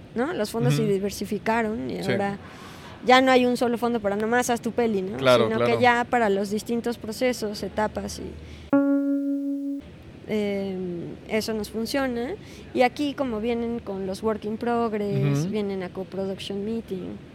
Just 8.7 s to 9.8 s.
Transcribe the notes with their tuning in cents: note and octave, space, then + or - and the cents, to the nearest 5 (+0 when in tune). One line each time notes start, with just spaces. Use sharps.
C#4 +15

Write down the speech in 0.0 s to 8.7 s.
¿no? Los fondos se diversificaron y Sí. ahora ya no hay un solo fondo para nomás haz tu peli, ¿no? Claro, Sino claro. que ya para los distintos procesos, etapas y